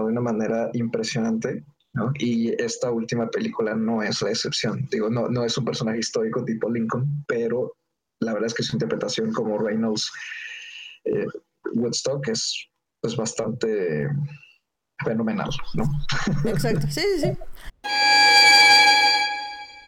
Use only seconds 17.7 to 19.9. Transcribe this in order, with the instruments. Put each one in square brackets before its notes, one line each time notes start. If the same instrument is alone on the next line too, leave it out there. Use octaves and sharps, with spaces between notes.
[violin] G#5 D7